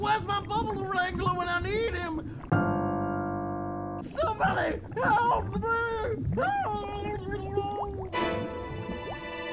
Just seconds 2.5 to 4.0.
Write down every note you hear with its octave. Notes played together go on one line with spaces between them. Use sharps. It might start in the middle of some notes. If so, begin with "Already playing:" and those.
G1 G#2 F6